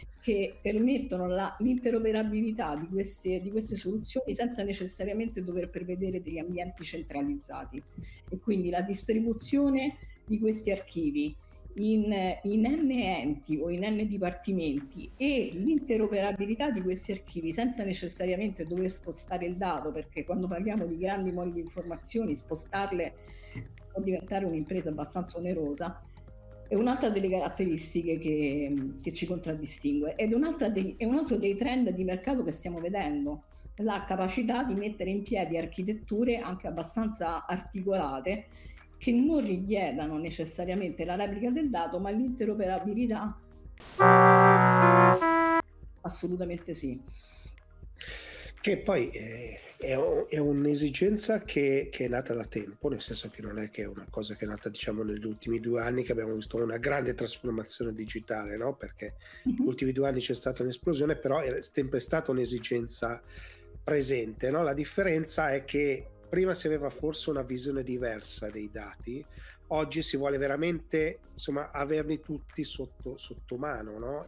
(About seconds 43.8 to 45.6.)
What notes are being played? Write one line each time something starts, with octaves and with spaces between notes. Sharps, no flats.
B2 F#3 G4
F4
E4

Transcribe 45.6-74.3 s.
assolutamente sì. Che poi è, è, è un'esigenza che, che, è nata da tempo, nel senso che non è che è una cosa che è nata diciamo negli ultimi due anni che abbiamo visto una grande trasformazione digitale, no? perché negli ultimi due anni c'è stata un'esplosione, però è sempre stata un'esigenza presente. No? La differenza è che prima si aveva forse una visione diversa dei dati, oggi si vuole veramente insomma, averli tutti sotto, sotto mano no?